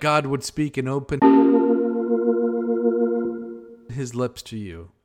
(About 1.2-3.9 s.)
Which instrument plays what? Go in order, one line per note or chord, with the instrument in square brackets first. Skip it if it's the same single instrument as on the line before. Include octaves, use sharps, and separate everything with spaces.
[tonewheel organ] A#3 F4 A#4 [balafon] C#4 G4